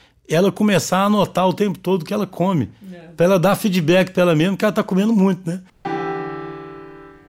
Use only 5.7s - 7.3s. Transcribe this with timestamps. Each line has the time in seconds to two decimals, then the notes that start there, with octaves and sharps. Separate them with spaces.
5.85 D3 E3 G4